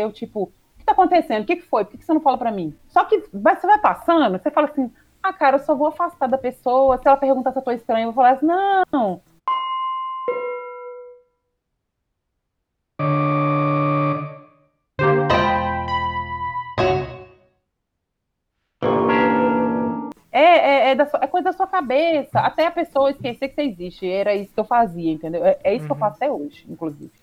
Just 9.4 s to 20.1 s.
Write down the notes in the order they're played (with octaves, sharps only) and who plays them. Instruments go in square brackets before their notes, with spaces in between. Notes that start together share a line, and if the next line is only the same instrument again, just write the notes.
[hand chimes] C6
B4
[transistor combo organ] D3 C#5 D#5 D6
[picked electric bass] D3 [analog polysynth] A#3 G4 C5
[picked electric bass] E1 B2 G#3 [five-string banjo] F3 C5 D#5 [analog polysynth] G5 B5
[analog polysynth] B5
[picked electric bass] C#2 G2 B2 [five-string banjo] F#4 C#5 D#5
[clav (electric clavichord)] G1 C2 A#2 [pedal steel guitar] E3 A#3 C#6 [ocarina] B4
[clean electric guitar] C#4 D4 A#4